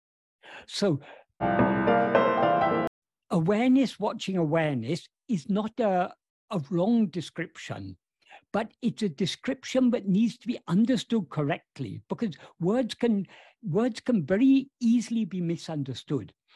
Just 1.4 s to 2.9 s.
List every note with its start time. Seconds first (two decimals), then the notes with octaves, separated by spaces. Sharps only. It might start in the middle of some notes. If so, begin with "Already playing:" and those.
Already playing: C2 F3 D5 F5 G5
1.59 C2
1.87 A#3 D5 F5
2.15 A#3 C5 E5
2.37 G5
2.42 E3 D5 F5
2.61 E5 G5
2.71 A#3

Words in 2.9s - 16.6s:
awareness watching awareness is not a, a wrong description but it's a description that needs to be understood correctly because words can words can very easily be misunderstood.